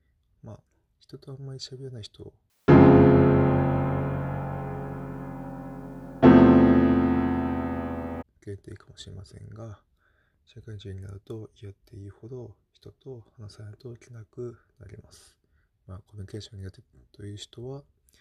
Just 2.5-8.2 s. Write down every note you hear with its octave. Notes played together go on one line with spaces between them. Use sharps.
F#1 F2 C#3 F3 G#3
E2 C3 F3 A3 C4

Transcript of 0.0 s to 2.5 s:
まあ、人とあんまり喋らない人